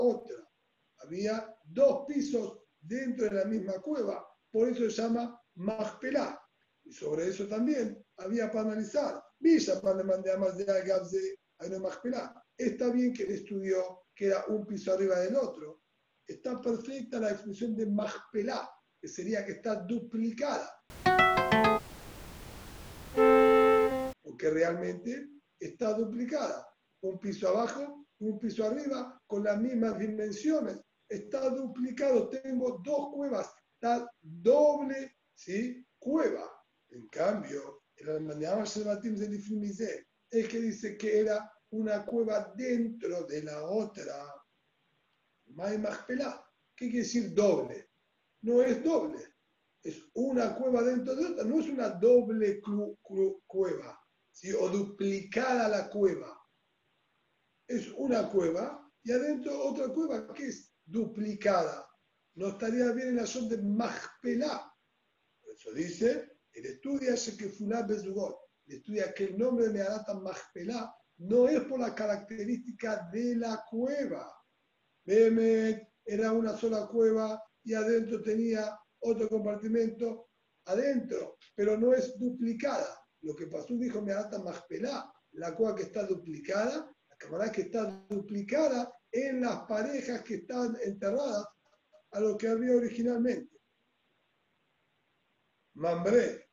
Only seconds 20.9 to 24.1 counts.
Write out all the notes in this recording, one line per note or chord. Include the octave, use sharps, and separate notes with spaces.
F#4
E5
C5
A3
G#4
C4 A4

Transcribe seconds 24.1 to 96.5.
porque realmente está duplicada. Un piso abajo, un piso arriba, con las mismas dimensiones. Está duplicado. Tengo dos cuevas. Está doble ¿sí? cueva. En cambio, el de es que dice que era una cueva dentro de la otra. ¿Qué quiere decir doble? No es doble. Es una cueva dentro de otra. No es una doble cueva. ¿sí? O duplicada la cueva. Es una cueva y adentro otra cueva que es duplicada. No estaría bien en la zona de Mahpelá. Por eso dice él estudia Shekefulá Bezugot, él estudia que el nombre de Meharata Mahpelá no es por la característica de la cueva. Behemet era una sola cueva y adentro tenía otro compartimento adentro, pero no es duplicada. Lo que pasó dijo Meharata Mahpelá, la cueva que está duplicada, la cámara que está duplicada en las parejas que están enterradas a lo que había originalmente. Mambré,